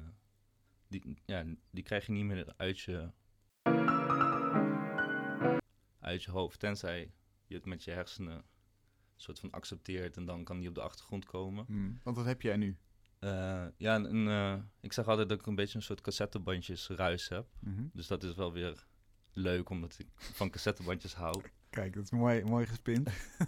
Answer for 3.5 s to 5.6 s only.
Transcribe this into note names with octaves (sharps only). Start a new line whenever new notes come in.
C#3 E3 A#3
E6
D#6
E6
D#6
D#3 G#3 C#4
F#6
C#3 E3 B3